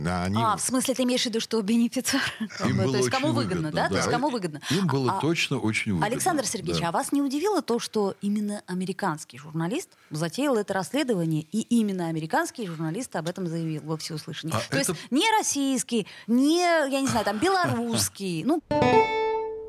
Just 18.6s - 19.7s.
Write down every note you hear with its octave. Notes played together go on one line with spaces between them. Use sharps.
D4
B3
A4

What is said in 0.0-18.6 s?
на- они- А, в смысле, ты имеешь в виду, что бенефициар? Им То было есть кому выгодно, да? То есть кому выгодно? Им было А, точно очень выгодно. Александр Сергеевич, Да. а вас не удивило то, что именно американский журналист затеял это расследование, и именно американский журналист об этом заявил во всеуслышание? А то это- есть не российский, не, я не знаю, там, белорусский, ну,